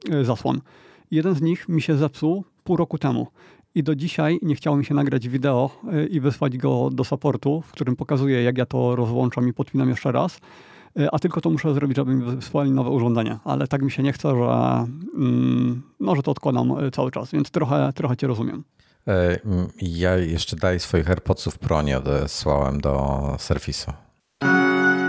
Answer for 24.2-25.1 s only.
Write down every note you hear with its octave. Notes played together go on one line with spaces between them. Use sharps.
C#3 F#3 F#5